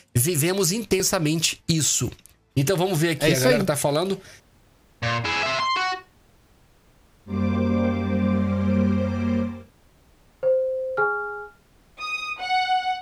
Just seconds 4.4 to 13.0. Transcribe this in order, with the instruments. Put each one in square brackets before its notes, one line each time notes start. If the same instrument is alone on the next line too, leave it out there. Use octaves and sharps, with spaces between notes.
[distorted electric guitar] A#2
E4 G#4
C5 E5
C6
F#4
[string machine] F#2 G3 A#3 C5 D6
[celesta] C5
G#4 G#5 F6
[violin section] D#6
F#5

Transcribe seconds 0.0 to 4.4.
Vivemos intensamente isso. Então vamos ver aqui, é a galera aí. tá falando.